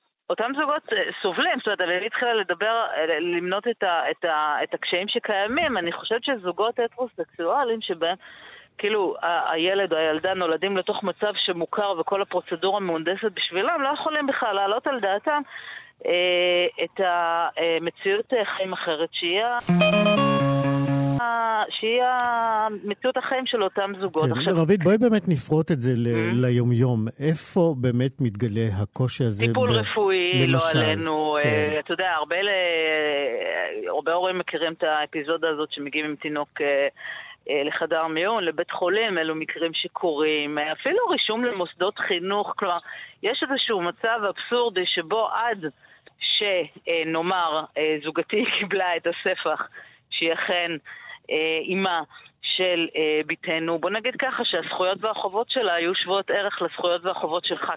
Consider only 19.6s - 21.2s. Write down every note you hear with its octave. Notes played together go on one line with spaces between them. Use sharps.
F3
D#5
G#3 D#5
D#5
C#3 C#5
C#3
C#3
C#3